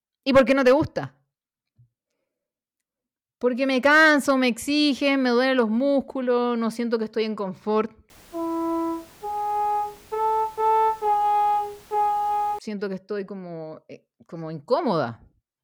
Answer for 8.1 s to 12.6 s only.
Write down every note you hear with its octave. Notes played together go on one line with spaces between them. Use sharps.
E4
G#4
A4
A4
G#4
G#4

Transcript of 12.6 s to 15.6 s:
siento que estoy como, eh, como incómoda.